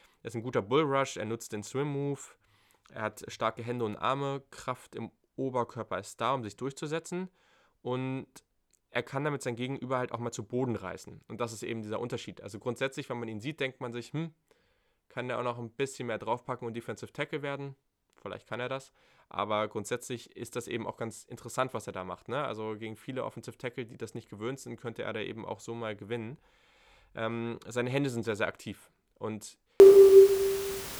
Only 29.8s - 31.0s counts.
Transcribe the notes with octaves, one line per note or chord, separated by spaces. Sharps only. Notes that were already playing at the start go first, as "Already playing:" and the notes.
Already playing: G4